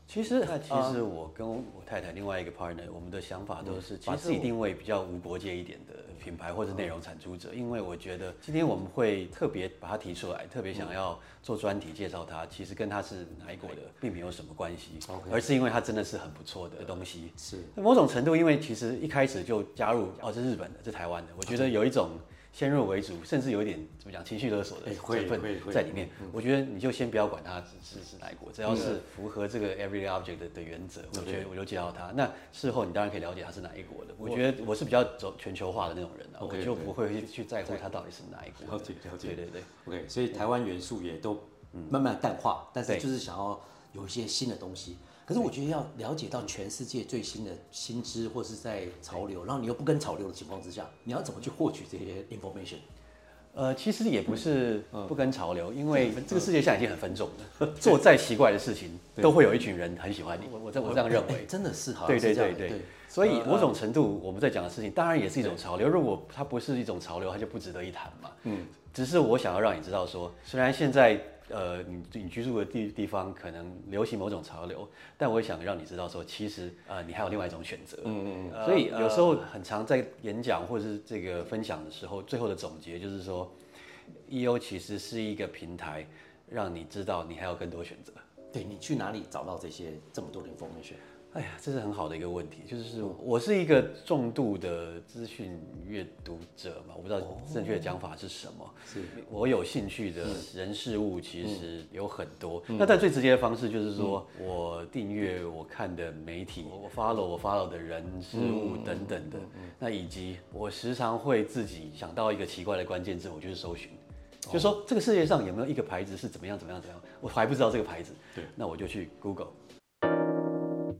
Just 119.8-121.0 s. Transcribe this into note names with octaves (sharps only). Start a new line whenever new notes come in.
E3 C#4 D#4 F4 A#4 D5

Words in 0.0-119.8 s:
其实，那其实我跟我太太另外一个 partner，我们的想法都是把自己定位比较无国界一点的品牌或者内容产出者，因为我觉得今天我们会特别把它提出来，特别想要做专题介绍它，其实跟它是哪一国的并没有什么关系，而是因为它真的是很不错的东西。是，某种程度，因为其实一开始就加入哦，这是日本的，这是台湾的，我觉得有一种。先入为主，甚至有一点怎么讲情绪勒索的成分在里面。我觉得你就先不要管它是是哪一国，只要是符合这个 everyday object 的的原则，我觉得我就介绍它。那事后你当然可以了解它是哪一国的。我觉得我是比较走全球化的那种人啊，我就不会去在乎它到底是哪一国。了解了解，对对对。OK，所以台湾元素也都 慢慢淡化，但是就是想要有一些新的东西。可是我觉得要了解到全世界最新的新知，或是在潮流，然后你又不跟潮流的情况之下，你要怎么去获取这些 information？呃，其实也不是不跟潮流，因为这个世界上已经很分众了， 做再奇怪的事情， 都会有一群人很喜欢你。我我这我这样认为，真的是哈。对对对对。所以某种程度，我们在讲的事情，当然也是一种潮流。如果它不是一种潮流，它就不值得一谈嘛。嗯。只是我想要让你知道说，虽然现在。呃，你你居住的地地方可能流行某种潮流，但我也想让你知道说，其实呃，你还有另外一种选择。嗯嗯。所以有时候很常在演讲或者是这个分享的时候，最后的总结就是说，EO 其实是一个平台，让你知道你还有更多选择。对，你去哪里找到这些这么多的 information？哎呀，这是很好的一个问题，就是我是一个重度的资讯阅读者嘛，我不知道正确的讲法是什么。是，我有兴趣的人事物其实有很多。那但最直接的方式就是说我订阅我看的媒体，我 follow 我 follow 的人事物等等的。那以及我时常会自己想到一个奇怪的关键字，我就是搜寻，就是说这个世界上有没有一个牌子是怎么样怎么样怎么样，我还不知道这个牌子。对，那我就去 Google。